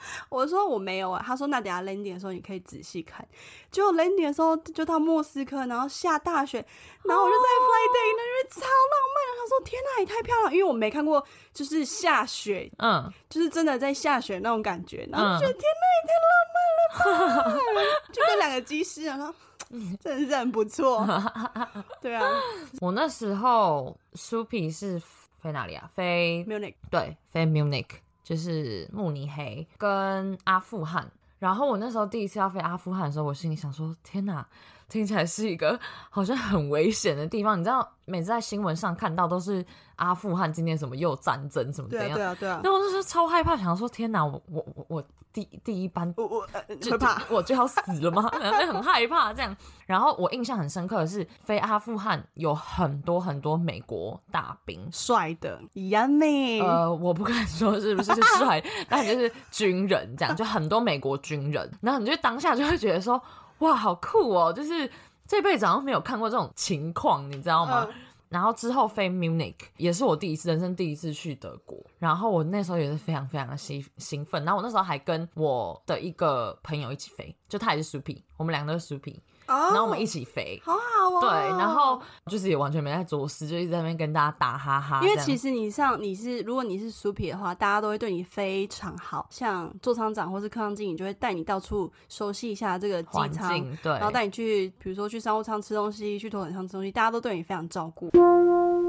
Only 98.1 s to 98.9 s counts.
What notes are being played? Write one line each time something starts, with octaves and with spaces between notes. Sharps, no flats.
F4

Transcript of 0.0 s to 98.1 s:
我说我没有啊。他说：“那等下 landing 的时候你可以仔细看。” 结果 landing 的时候就到莫斯科，然后下大雪，然后我就在 fly day 那边超浪漫的。他说：“天哪，也太漂亮！”因为我没看过就是下雪，嗯，就是真的在下雪那种感觉，然后就觉得、嗯天哪，也太浪漫了吧！就跟两个机师，然后真的是很不错。对啊我那时候苏皮是飞哪里啊？飞，Munich 对，飞 Munich 就是慕尼黑跟阿富汗。然后我那时候第一次要飞阿富汗的时候，我心里想说：天哪，听起来是一个好像很危险的地方。你知道，每次在新闻上看到都是阿富汗今天什么又战争什么怎对啊，样。对啊，对啊然。后我那时候超害怕，想说天哪，我我我我第第一班我我呃就会怕，我就要死了吗？然后就很害怕这样。然后我印象很深刻的是，飞阿富汗有很多很多美国大兵。帅的，yummy，呃，我不敢说是不是帅， 但就是军人这样，就很多美国军人。然后你就当下就会觉得说，哇，好酷哦！就是这辈子好像没有看过这种情况，你知道吗？嗯 然后之后飞 Munich 也是我第一次人生第一次去德国，然后我那时候也是非常非常的兴兴奋，然后我那时候还跟我的一个朋友一起飞，就他也是 Supi，我们两个都是 Supi，哦，然后我们一起飞。好好哦，对，然后就是也完全没在做事，就一直在那边跟大家打哈哈。因为其实你像你是如果你是苏皮的话，大家都会对你非常好，像座舱长或是客舱经理就会带你到处熟悉一下这个机环舱，境对，然后带你去，比如说去商务舱吃东西，去头等舱吃东西，大家都对你非常照顾。